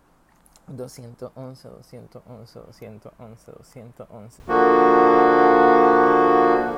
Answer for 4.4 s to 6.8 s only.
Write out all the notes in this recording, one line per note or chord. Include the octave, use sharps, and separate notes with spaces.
D3 F3 A#3 F#4